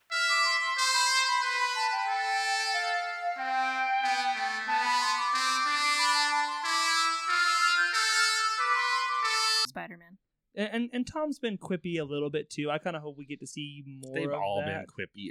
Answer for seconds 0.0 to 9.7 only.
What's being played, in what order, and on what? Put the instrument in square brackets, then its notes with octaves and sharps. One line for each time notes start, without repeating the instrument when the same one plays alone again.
[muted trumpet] E5 [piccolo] F6
[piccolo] D6
C6
C6
[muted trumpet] C5 [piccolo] C6
[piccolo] B5
C6
B5
[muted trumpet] B4 [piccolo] C6
[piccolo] B5
A5
G5
[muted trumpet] A4
[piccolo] F5
[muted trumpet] C4 [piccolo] G5
[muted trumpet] B3
A3
[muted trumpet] B3 [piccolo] A5
[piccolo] B5
C6
D6
[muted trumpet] C4
D4
[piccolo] B5
A5
A5
C6
[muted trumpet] E4 [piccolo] D6
[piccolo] E6
[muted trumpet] F4 [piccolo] F6
[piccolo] E6
F6
G6
[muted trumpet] A4 [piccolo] E6
[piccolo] F6
E6
E6
[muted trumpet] B4 [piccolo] D6
[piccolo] C6
C6
D6
[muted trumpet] A4 [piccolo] E6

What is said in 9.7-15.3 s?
Spider Man. And, and and Tom's been quippy a little bit too. I kind of hope we get to see more. They've of all that. been quippy.